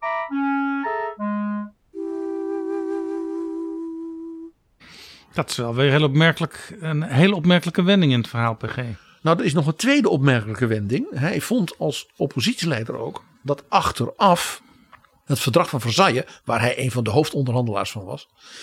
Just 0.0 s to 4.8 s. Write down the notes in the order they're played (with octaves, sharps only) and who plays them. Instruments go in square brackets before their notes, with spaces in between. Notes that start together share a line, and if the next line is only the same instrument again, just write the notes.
[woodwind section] E5 A#5 B5 D6
C#4
G#4 A4 E5 A5 A#5
G#3
[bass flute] E4 [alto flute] G4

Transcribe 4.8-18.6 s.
Dat is wel weer heel opmerkelijk, een hele opmerkelijke wending in het verhaal, PG. Nou, er is nog een tweede opmerkelijke wending. Hij vond als oppositieleider ook dat achteraf het verdrag van Versailles, waar hij een van de hoofdonderhandelaars van was,